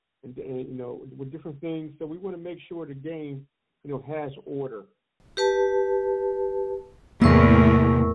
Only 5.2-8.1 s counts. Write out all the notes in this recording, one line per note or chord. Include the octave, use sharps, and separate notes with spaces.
G4 B4 A5
E2 A2 C3 A#3 A#4 C#6 E6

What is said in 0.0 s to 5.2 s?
and, and you know with different things. So we want to make sure the game you know has order.